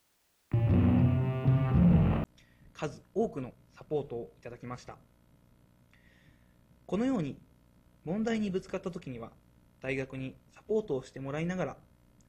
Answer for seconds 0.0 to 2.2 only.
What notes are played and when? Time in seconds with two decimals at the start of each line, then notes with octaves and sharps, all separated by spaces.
0.53 A#2
0.69 F#2 A#2 F#3 B3
0.99 C3
1.47 C3
1.74 D2 G2 F3 A3
1.90 F1 D#3 A3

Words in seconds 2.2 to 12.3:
数多くのサポートをいただきました。このように、問題にぶつかった時には、大学にサポートをしてもらいながら、